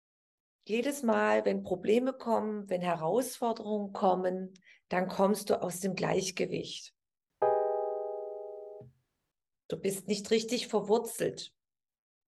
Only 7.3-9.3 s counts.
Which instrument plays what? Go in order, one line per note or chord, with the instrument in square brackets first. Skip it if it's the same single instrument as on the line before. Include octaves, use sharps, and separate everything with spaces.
[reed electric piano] G4 G#4 B4 D#5 G5 G#5